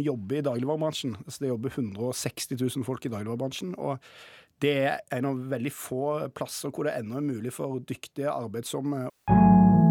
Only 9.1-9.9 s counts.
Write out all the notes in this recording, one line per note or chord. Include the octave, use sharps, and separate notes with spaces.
A1 G#2 F#3 A3 G#5
E3 A3